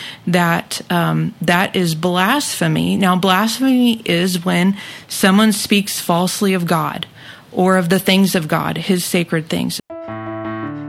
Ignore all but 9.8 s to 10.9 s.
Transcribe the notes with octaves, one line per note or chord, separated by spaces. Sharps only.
E4
A2
E4
A2
D3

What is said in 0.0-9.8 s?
that um, that is blasphemy. Now, blasphemy is when someone speaks falsely of God or of the things of God, his sacred things.